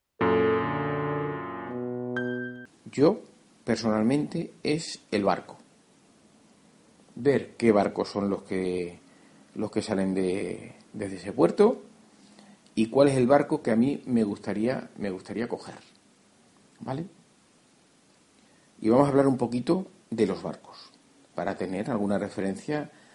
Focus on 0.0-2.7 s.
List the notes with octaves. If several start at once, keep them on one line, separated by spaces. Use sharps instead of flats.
F#2 A#2 A4
D3
B2
G6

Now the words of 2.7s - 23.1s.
yo personalmente, es el barco. Ver qué barcos son los que, los que salen de, desde ese puerto y cuál es el barco que a mí me gustaría, me gustaría coger. ¿Vale? Y vamos a hablar un poquito de los barcos, para tener alguna referencia